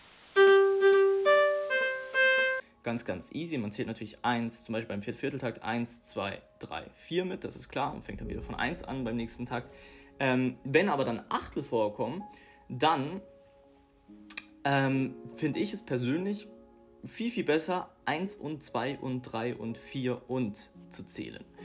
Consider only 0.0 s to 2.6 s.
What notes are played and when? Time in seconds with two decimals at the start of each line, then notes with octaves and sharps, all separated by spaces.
0.36 G4
0.81 G4
1.26 D5
1.70 C5
2.15 C5